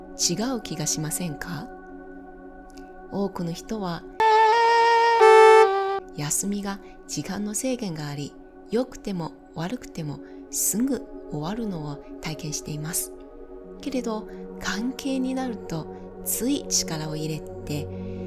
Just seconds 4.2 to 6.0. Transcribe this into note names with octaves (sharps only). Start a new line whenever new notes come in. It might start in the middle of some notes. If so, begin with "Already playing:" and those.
Already playing: A4
A#4
G4 A4